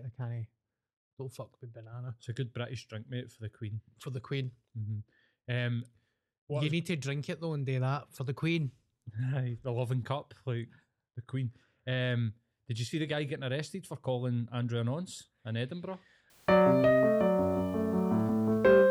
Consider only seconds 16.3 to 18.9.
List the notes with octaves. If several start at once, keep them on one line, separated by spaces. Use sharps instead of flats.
F#3 D5
C3
C3 D#5
A3
F#3 D5
F#2
F#2
A3
F#3
A2
A2
A3
G3 C5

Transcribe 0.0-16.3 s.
I can't. Don't fuck with banana It's a good British drink, mate, for the Queen. for the Queen. hmm Um, you was- need to drink it though and do that for the Queen. The loving cup, like the Queen. Um, did you see the guy getting arrested for calling Andrew a nonce in Edinburgh?